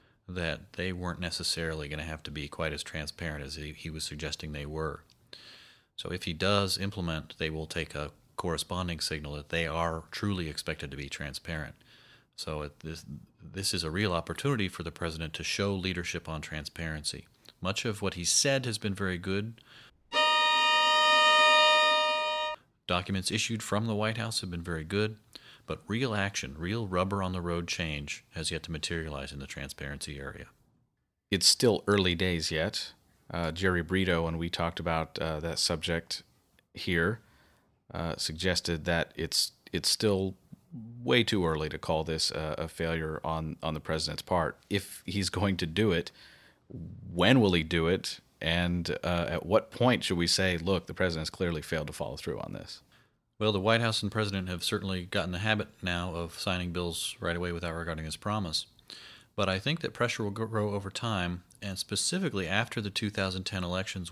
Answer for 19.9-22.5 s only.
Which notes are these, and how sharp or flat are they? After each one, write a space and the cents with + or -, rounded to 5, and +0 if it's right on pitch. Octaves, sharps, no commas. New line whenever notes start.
D#5 -25 A#5 +20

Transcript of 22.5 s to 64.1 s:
Documents issued from the White House have been very good, but real action, real rubber on the road change has yet to materialize in the transparency area. It's still early days yet. Uh, Jerry Brito, when we talked about uh, that subject here, uh, suggested that it's it's still way too early to call this a, a failure on on the president's part. If he's going to do it, when will he do it? And uh, at what point should we say, look, the president's clearly failed to follow through on this? Well, the White House and president have certainly gotten the habit now of signing bills right away without regarding his promise. But I think that pressure will grow over time, and specifically after the 2010 elections,